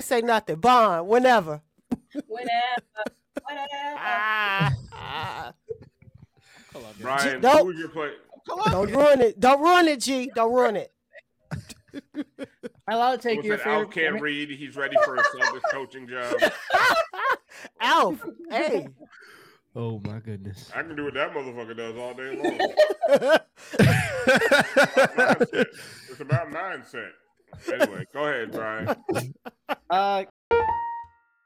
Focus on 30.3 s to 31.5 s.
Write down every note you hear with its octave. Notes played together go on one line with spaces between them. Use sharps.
A#4
A5
A#5